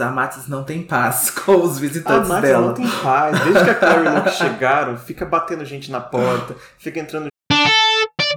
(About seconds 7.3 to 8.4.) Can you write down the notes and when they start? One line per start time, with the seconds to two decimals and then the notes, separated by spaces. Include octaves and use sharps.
7.51 D4
7.66 A4
8.20 D5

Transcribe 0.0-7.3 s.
Amates não tem paz com os visitantes Amates dela. não tem paz. Desde que a Clary e o Luke chegaram, fica batendo gente na porta, fica entrando